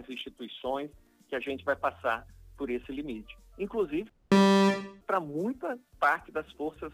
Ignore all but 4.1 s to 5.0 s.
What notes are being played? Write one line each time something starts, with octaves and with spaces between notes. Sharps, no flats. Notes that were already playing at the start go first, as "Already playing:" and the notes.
G3